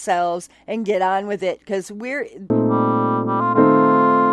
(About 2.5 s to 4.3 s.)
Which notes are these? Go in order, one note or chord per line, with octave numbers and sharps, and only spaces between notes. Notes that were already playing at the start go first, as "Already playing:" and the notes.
Already playing: A#2 A3 C4 D#4
G3
G3
F4
D#3 A3 C4 D#4 F4